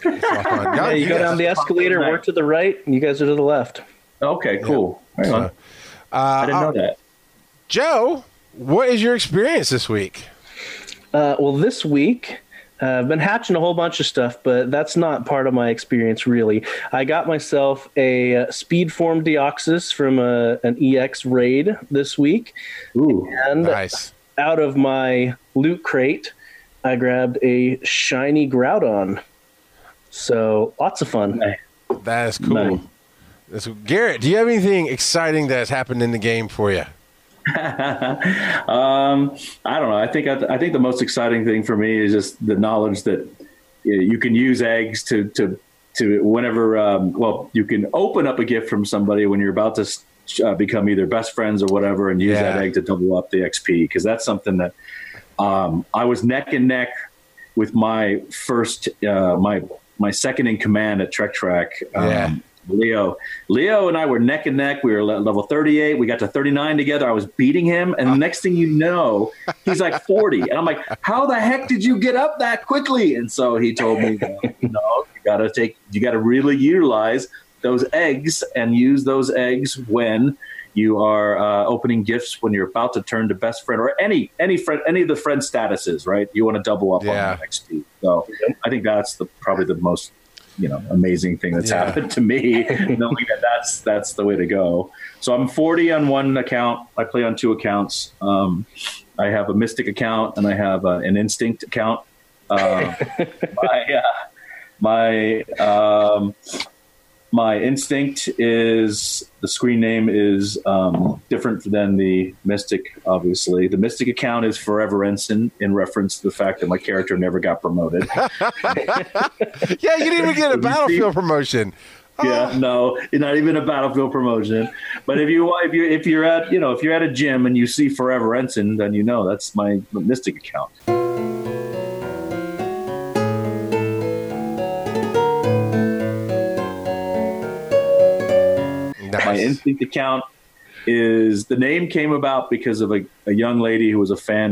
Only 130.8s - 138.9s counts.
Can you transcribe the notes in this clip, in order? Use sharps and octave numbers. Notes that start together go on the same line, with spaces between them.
B2 F4
A3
B2
F#3
E2
F3
G#3 F#4
C#3
A2 G#4
G#3
A2 A4
E3
D2
F#3
A3 G#4
A4
G#4
D3 A#4
A2 B4
A3
A2
F#3
F#2 C5
F#3
A3
D#3
F#2 C#5
F#3
C#5
F#2 D5
C#3